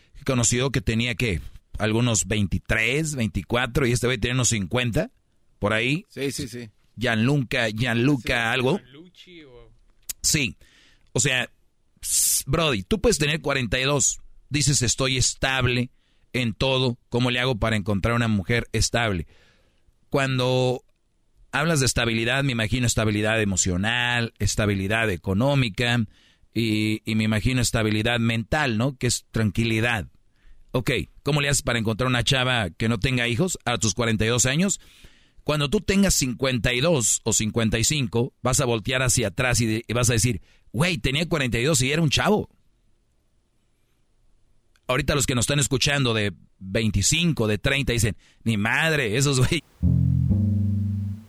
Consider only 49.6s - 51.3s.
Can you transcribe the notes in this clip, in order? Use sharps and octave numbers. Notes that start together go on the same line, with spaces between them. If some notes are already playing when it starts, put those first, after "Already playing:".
F2 C3
G2 A3